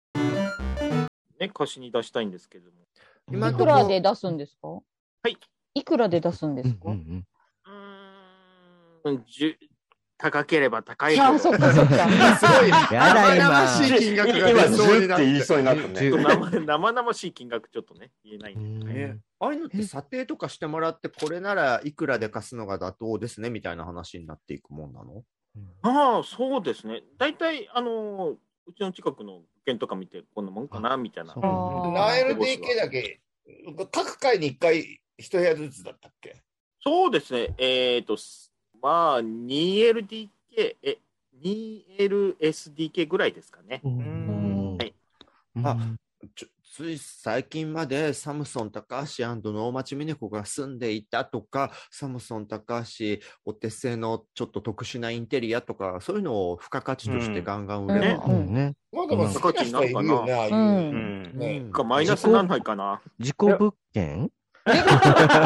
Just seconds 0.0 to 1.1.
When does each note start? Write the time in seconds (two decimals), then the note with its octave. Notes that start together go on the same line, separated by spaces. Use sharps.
0.15 B2 D3 D4
0.34 G3 D5
0.45 F6
0.59 C2
0.77 D4 D5
0.90 D#3 B3 A4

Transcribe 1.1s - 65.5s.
ね、貸しに出したいんですけども。今いくらで出すんですか？はい。いくらで出すんですか、うんうんうーん、じゅ、高ければ高いいや、ほど。そっかそっか。すごい、やだ今生々しい金額が今、出そうに10なって。言いそうになったね。生生々しい金額ちょっとね、言えないんで。うんねああいうのって査定とかしてもらって、これならいくらで貸すのが妥当ですね、みたいな話になっていくもんなの？ああ、そうですね。大体、あの、うちの近くの物件とか見て、こんなもんかな、みたいな。そうあー 7LDK だけ、各階に1回1部屋ずつだったっけ？そうですね。えっ、と、すまあ、2LDK、え、2LSDK ぐらいですかね。うんはいあちょつい最近までサムソン高橋能町美子が住んでいたとか、サムソン高橋お手製のちょっと特殊なインテリアとか、そういうのを付加価値としてガンガン売れば。うんね。まあでも好きな人いるよね、ああいうう。ん。ん。ねうんかマイナスなんないかな。事故物件？